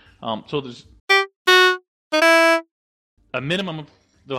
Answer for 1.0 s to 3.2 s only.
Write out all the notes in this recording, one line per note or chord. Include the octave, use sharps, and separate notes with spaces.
G4
F#4
D#4
E4